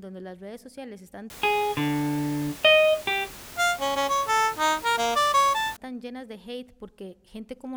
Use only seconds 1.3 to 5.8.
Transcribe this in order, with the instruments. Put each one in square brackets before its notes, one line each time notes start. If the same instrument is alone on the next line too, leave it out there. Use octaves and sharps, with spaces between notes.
[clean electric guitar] G#4
D3
D#5
G4
[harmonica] F5
C#4
C#4
C#5
A4
D#4
A#4
A#3
D5
C#5
A5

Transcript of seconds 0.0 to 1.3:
donde las redes sociales están